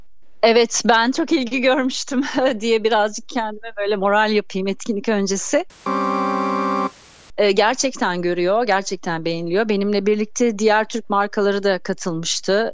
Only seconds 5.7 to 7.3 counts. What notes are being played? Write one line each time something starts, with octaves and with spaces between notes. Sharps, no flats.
G3 C4 C#4 D6